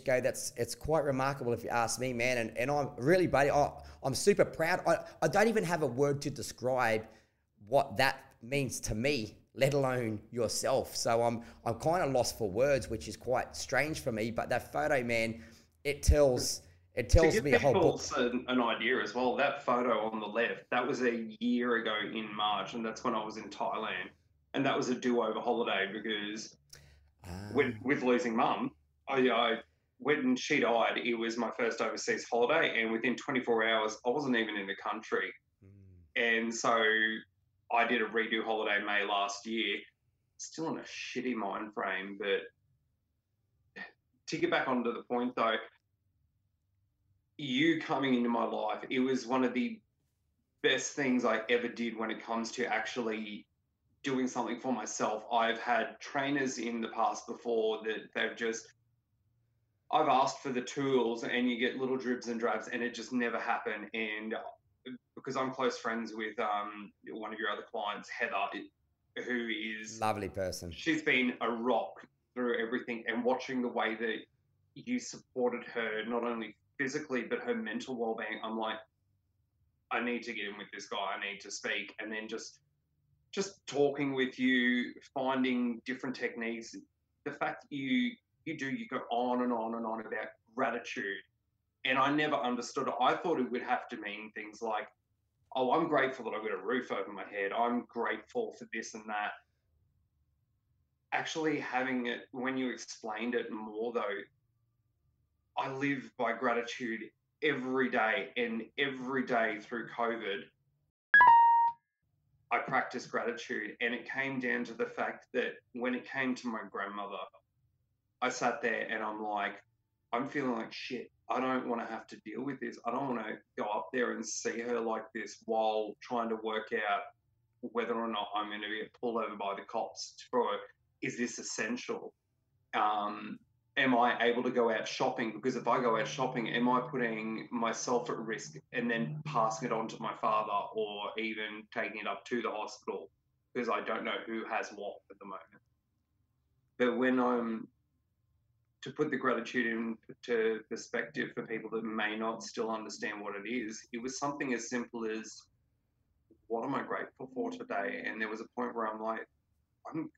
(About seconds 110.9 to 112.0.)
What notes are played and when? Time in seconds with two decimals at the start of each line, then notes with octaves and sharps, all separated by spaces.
111.14 G#6
111.21 B5
111.27 A#5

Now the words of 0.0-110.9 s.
go, "That's it's quite remarkable." If you ask me, man, and, and I'm really, buddy, I, I'm super proud. I, I don't even have a word to describe what that means to me, let alone yourself. So I'm I'm kind of lost for words, which is quite strange for me. But that photo, man, it tells it tells me a whole book. An, an idea as well. That photo on the left, that was a year ago in March, and that's when I was in Thailand, and that was a do-over holiday because um. with, with losing mum, I, I when she died, it was my first overseas holiday, and within 24 hours, I wasn't even in the country, mm. and so I did a redo holiday May last year. Still in a shitty mind frame, but to get back onto the point though, you coming into my life, it was one of the best things I ever did when it comes to actually doing something for myself. I've had trainers in the past before that they've just I've asked for the tools and you get little dribs and drabs and it just never happened. And because I'm close friends with um, one of your other clients, Heather, who is lovely person. She's been a rock through everything and watching the way that you supported her not only physically, but her mental well being. I'm like, I need to get in with this guy. I need to speak, and then just just talking with you, finding different techniques. The fact that you you do you go on and on and on about gratitude, and I never understood. I thought it would have to mean things like, oh, I'm grateful that I've got a roof over my head. I'm grateful for this and that. Actually, having it when you explained it more though, I live by gratitude every day, and every day through COVID,